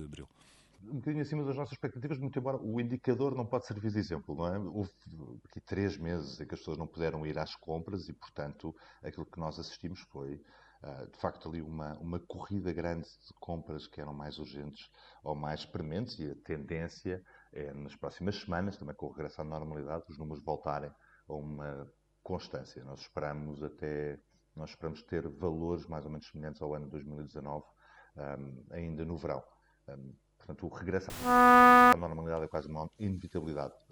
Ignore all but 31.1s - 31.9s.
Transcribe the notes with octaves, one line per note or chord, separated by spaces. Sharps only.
B3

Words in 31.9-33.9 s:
à normalidade é quase uma inevitabilidade.